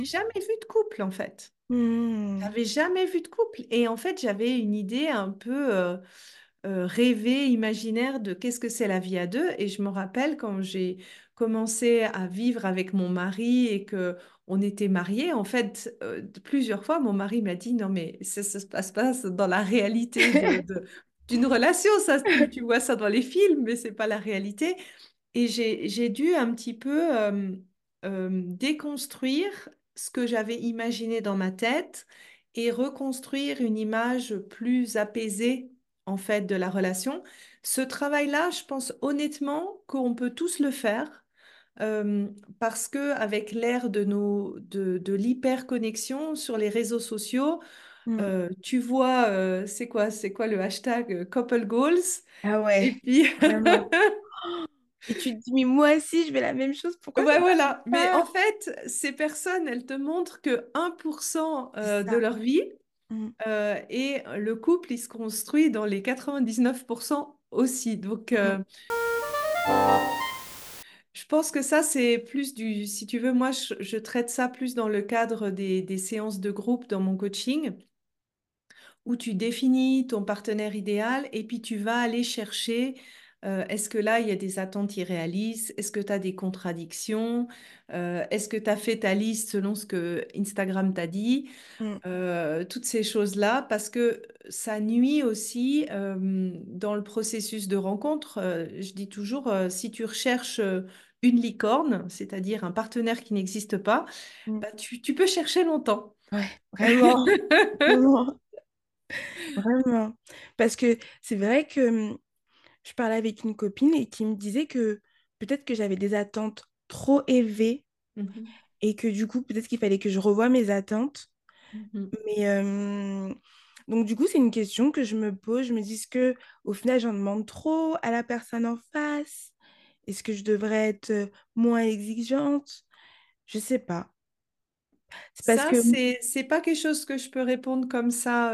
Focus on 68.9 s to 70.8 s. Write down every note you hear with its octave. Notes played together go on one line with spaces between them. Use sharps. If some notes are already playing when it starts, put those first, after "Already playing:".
Already playing: A#4
D5
D5
D#5
F5
G2 D3 G3 C4 A5
A#5
A#5
C6